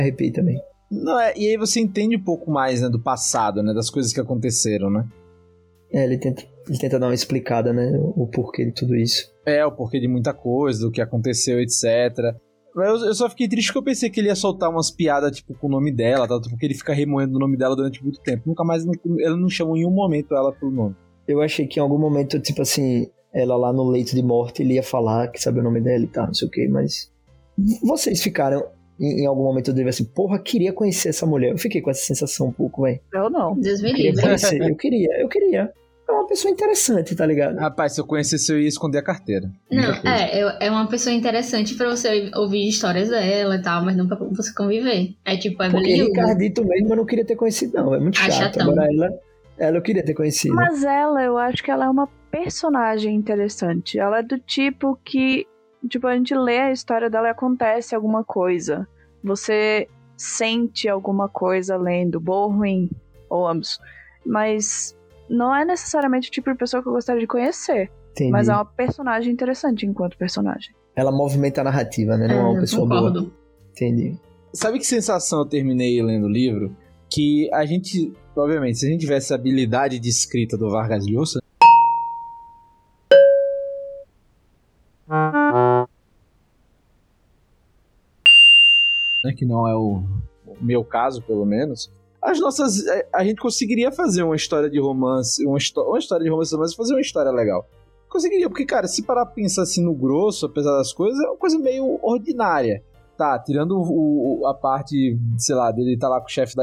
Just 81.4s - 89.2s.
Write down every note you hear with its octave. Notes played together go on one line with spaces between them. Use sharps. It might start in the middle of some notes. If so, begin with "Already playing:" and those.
A#5
C#5
D#3
D4
B2
F7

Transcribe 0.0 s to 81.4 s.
arrepei também. Não, é, e aí você entende um pouco mais, né, do passado, né, das coisas que aconteceram, né? É, ele tenta, ele tenta dar uma explicada, né, o porquê de tudo isso. É, o porquê de muita coisa, do que aconteceu, etc. Mas eu, eu só fiquei triste que eu pensei que ele ia soltar umas piadas, tipo, com o nome dela, tá? porque ele fica remoendo o nome dela durante muito tempo. Nunca mais, ele não chamou em um momento ela pelo nome. Eu achei que em algum momento, tipo assim, ela lá no leito de morte, ele ia falar que sabe o nome dela e tal, não sei o que, mas... Vocês ficaram em, em algum momento dele assim, porra, queria conhecer essa mulher. Eu fiquei com essa sensação um pouco, velho. Eu não. Deus me Eu queria livre. eu queria, eu queria. É uma pessoa interessante, tá ligado? Rapaz, se eu conhecesse, eu ia esconder a carteira. Não, é, é- é uma pessoa interessante pra você ouvir histórias dela e tal, mas não pra você conviver. É tipo Porque Evelyn Hugo. Ricardito mesmo eu não queria ter conhecido, não. É muito chato. chatão. Agora ela, ela eu queria ter conhecido. Mas ela, eu acho que ela é uma personagem interessante. Ela é do tipo que, tipo, a gente lê a história dela e acontece alguma coisa. Você sente alguma coisa lendo, boa ou ruim, ou ambos. Mas não é necessariamente o tipo de pessoa que eu gostaria de conhecer. Entendi. Mas é uma personagem interessante enquanto personagem. Ela movimenta a narrativa, né? Não é, uma eu pessoa boa. Entendi. Sabe que sensação eu terminei lendo o livro? Que a gente, obviamente, se a gente tivesse a habilidade de escrita do Vargas Llosa,